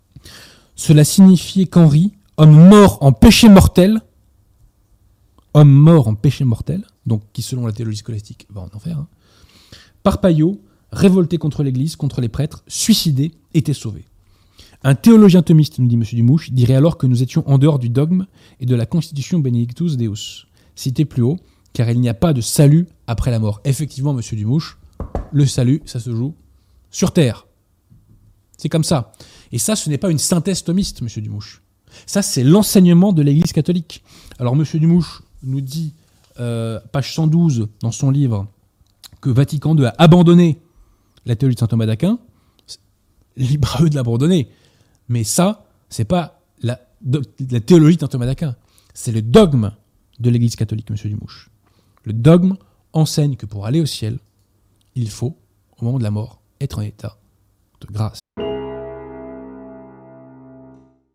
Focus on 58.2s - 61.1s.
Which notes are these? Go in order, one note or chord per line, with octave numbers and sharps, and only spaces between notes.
C2 G#4 A#4 F7